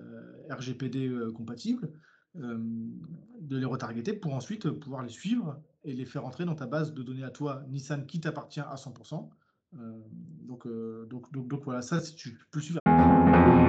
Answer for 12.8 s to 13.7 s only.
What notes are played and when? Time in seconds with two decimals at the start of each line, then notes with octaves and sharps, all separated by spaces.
12.86 E2
12.98 F2
13.10 E2
13.27 E2
13.33 F2
13.45 B2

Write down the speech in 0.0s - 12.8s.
RGPD compatible, de les retargeter pour ensuite pouvoir les suivre et les faire entrer dans ta base de données à toi, Nissan, qui t'appartient à 100%. Euh, donc, euh, donc, voilà, ça, tu peux suivre.